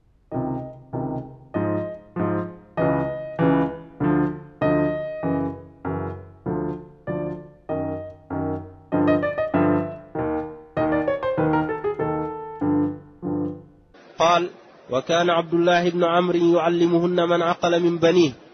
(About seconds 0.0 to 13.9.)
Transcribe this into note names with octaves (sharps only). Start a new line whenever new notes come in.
C#2 C3 D#3 D#5
C#2 C3 D#3
G#2 F3 D#5
G#2 F3
C#2 C#3 E3 D#5
C#2 C#3 E3
D2 D3 F3
D2 D3 F3 D#5
F#2 C#3 E3
F#2 C#3 E3
D2 D3 F3
D2 D3 F3 D5
F#2 D#3 D#5
F#2 D#3
G2 D3 F3 D#5
D#5
D5
D#5
G2 D3 F3 E5
D#2 D#3
D#2 D#3 D#5
D5
C#5
C5
D#2 D#3 B4
A#4
A4
G#4
D#2 D#3 A4
G2 D3 F3
G2 D3 F3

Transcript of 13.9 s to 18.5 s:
قال وكان عبد الله بن عمرو يعلمهن من عقل من بنيه